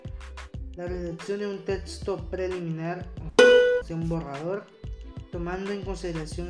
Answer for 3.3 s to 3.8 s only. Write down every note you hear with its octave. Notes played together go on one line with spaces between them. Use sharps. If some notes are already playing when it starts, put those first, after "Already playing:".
B4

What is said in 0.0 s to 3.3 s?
La redacción de un texto preliminar, o